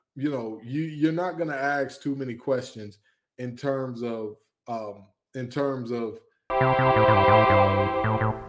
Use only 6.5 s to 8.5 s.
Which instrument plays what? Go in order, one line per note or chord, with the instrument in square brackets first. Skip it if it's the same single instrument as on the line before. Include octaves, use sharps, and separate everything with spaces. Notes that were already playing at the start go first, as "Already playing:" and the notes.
Already playing: [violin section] E4 G4 C5
[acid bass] C3
C3
A2
A2
G2
G2
A2
G2
A2
A2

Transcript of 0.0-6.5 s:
you know, you you're not gonna ask too many questions in terms of um in terms of